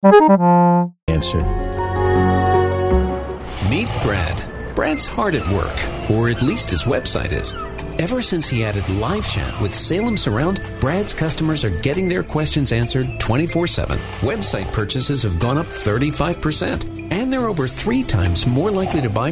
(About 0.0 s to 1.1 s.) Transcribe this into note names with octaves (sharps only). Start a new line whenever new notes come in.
G3
G#4
D#4
G3
F3